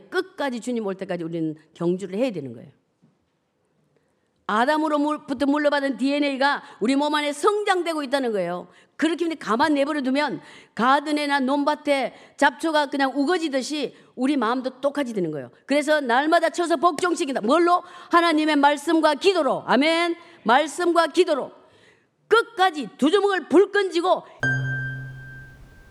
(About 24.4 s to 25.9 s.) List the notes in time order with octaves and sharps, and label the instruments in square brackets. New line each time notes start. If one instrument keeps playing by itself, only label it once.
[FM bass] C3 [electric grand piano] G6